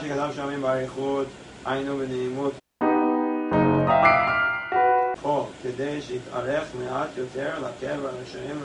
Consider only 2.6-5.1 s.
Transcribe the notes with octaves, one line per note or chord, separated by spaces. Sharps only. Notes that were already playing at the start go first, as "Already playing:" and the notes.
B3 D#4 G4
F#1 D#4
E5 F5 G5 A#5 D#6
D6 E6 F#6 B6 C7 D7
F6
F#4 B4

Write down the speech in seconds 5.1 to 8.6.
קול, כדי שיתארך מעט יותר לקבר הרשעים